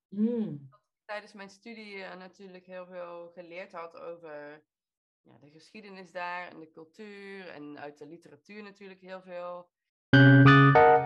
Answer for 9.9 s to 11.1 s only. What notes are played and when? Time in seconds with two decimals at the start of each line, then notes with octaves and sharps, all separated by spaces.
10.13 C3 C#4 F#6 G6
10.45 C#3 D6 D#6 F#6 A6
10.75 A#4 D#5 F#5 A5